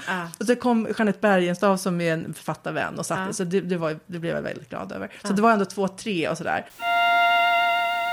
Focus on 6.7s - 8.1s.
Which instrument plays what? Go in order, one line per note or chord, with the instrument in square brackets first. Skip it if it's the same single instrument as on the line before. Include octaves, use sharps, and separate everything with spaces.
[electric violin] F5 A#5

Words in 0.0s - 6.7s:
Ja. Och så kom Jeanette Bergenstav som är en författarvän och satt, ja. så det, det, var, det blev jag väldigt glad över. Så det var ändå två, tre och sådär.